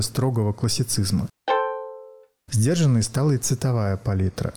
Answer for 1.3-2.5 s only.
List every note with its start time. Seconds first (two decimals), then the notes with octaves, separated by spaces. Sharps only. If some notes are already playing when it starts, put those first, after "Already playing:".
1.48 A4 C5 G5